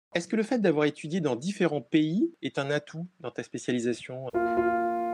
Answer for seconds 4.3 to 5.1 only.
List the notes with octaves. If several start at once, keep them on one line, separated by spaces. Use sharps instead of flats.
A#3 F4
F4